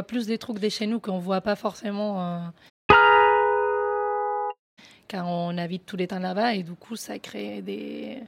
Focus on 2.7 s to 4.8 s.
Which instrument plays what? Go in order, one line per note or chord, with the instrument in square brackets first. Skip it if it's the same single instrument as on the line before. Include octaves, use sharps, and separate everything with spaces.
[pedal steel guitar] G#4 B4 A#5 F6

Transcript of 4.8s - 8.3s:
quand on habite tous les temps là-bas et du coup ça crée des...